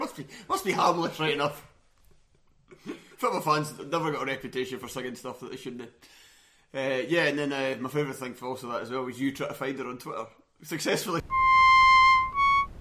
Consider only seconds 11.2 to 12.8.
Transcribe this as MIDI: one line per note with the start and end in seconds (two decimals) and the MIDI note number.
11.33 12.30 84
12.35 12.61 85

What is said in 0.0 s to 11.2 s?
Must be, must be harmless, right enough. Football fans never got a reputation for singing stuff that they shouldn't. do. Uh, yeah, and then uh, my favourite thing for also that as well was you try to find her on Twitter. Successfully